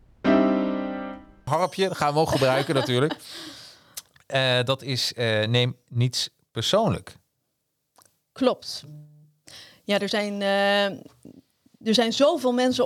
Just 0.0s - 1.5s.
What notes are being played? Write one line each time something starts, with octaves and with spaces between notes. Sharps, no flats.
G3 C4 D4 D#4 G4 E5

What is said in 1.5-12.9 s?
harpje, dat gaan we ook gebruiken natuurlijk. Dat is neem niets persoonlijk. Klopt. Ja, er zijn, er zijn zoveel mensen